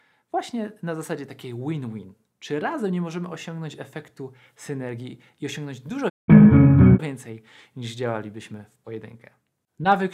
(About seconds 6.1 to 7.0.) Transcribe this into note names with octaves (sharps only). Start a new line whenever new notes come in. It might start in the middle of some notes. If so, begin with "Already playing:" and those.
C2 D#3 G#3 A3
F2 C#3 C#4
C#2 B2 F#3